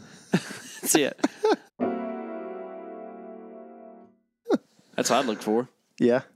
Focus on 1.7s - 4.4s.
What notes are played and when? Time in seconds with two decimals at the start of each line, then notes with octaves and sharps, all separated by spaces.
1.79 G3 A3 A#3 C4 E4 F#4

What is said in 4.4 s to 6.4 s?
That's what I'd look for Yeah.